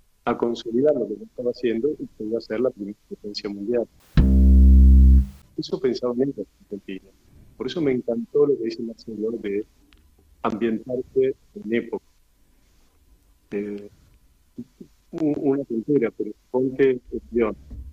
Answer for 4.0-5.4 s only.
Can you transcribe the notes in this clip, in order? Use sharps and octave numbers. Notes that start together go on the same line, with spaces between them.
C2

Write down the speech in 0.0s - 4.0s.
a consolidar lo que estaba haciendo y que iba a ser la primera potencia mundial.